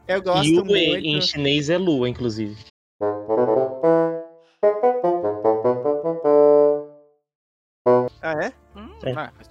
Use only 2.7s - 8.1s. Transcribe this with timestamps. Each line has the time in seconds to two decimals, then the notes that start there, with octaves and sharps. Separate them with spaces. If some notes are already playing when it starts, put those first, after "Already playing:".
3.01 G#2
3.29 A2
3.37 B2
3.46 A2
3.55 C3
3.83 E3
4.63 G#3
4.83 B3
5.03 F3
5.23 G#2
5.44 A2
5.64 B2
5.85 D3
6.04 E3
6.24 D3
7.86 B2